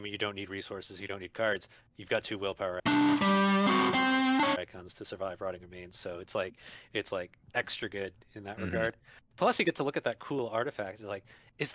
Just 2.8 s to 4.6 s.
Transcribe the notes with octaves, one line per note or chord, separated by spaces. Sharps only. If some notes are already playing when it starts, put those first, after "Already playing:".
C2 D4
G3
C4 F#4
C4
D4 C#5